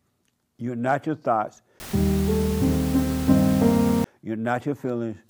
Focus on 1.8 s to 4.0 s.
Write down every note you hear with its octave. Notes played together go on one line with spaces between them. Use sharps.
D#2 D#3 G3
A3
D#2 D#3 C4
C4
G2 D#3 C4
A#3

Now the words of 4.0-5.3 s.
You're not your feelings.